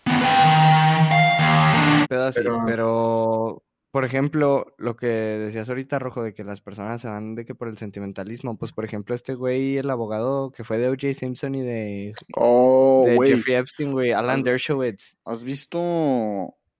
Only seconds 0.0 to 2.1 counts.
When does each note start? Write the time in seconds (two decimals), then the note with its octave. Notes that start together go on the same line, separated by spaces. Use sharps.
0.07 D#3 B3
0.21 B4 G5
0.43 D#3
1.12 F5
1.39 D#2
1.74 D#3 D4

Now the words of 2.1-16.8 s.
pedo así, pero... por ejemplo, lo que decías ahorita, Rojo, de que las personas se van de que por el sentimentalismo, pues por ejemplo, este güey, el abogado que fue de O.J. Simpson y de, Oh, de. Jeffrey Epstein, güey, Alan Dershowitz. ¿Has visto